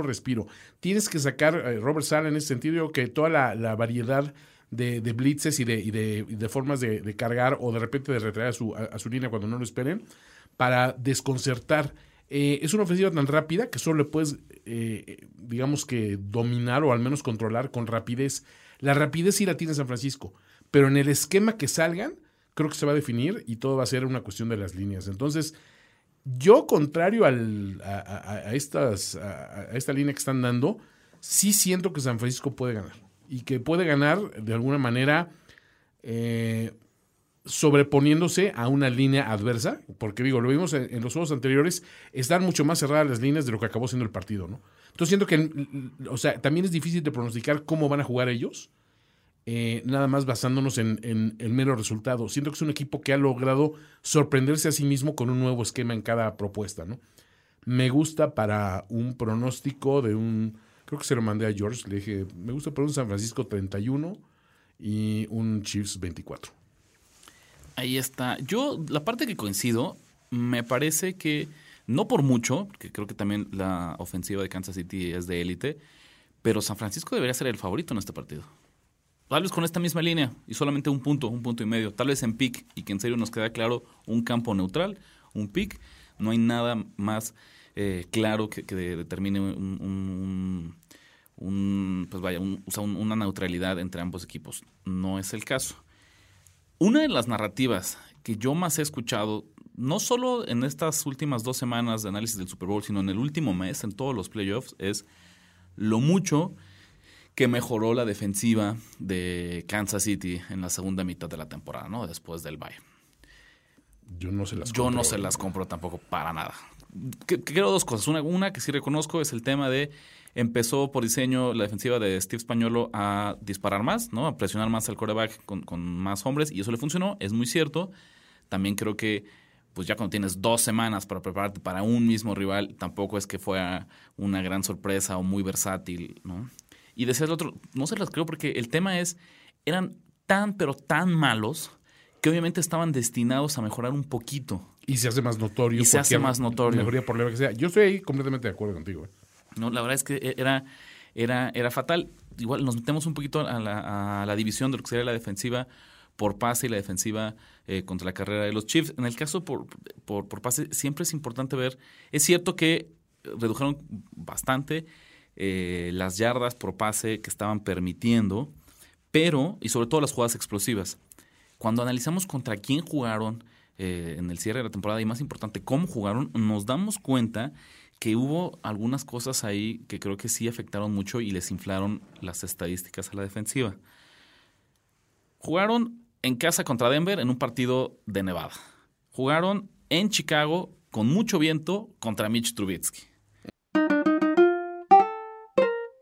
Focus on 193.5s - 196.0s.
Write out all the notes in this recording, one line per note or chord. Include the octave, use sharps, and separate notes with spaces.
D#4
D4
D#4
D#4
F4
G4
A4
C5
A#4